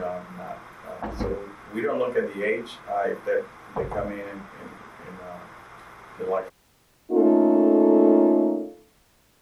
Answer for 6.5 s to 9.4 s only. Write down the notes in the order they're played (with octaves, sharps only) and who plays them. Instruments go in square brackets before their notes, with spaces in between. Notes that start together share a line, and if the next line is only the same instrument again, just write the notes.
[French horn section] A3 A#3 C#4 D#4 F4 A4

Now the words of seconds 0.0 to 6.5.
know, I'm not. Uh, so we don't look at the age. Uh, if they they come in and, and, and uh, they like